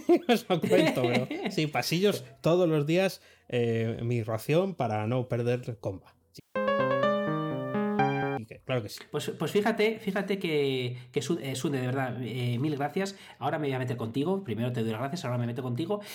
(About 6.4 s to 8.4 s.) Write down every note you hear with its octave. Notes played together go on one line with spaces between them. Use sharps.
G#3 C5
C#5
C3 C5
C#5
G#3 D5
D#3
C3
G#3
C#3 G5
C#3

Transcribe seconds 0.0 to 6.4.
os lo cuento. Pero, sí, pasillos todos los días, mi ración para no perder comba